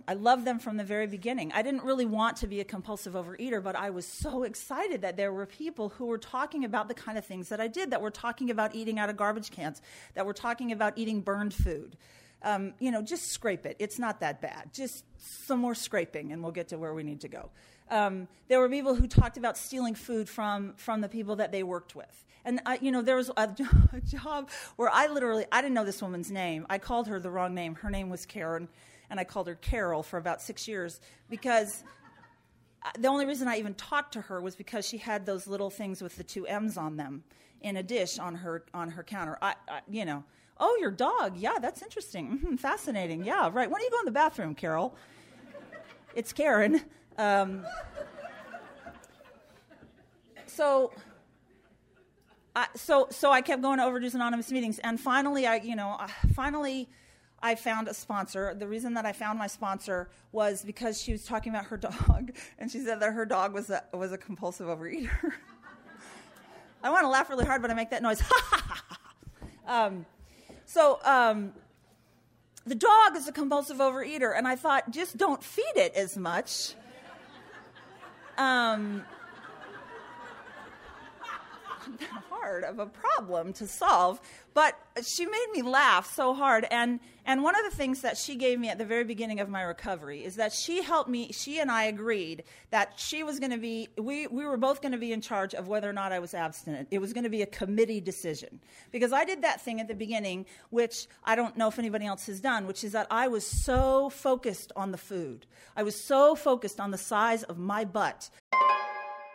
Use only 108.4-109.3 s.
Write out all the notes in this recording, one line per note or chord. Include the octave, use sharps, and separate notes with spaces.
C6
D5
G#5